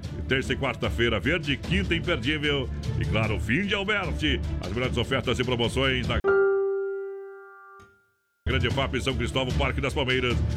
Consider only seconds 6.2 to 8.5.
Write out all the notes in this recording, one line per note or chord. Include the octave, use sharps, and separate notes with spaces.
G4 F6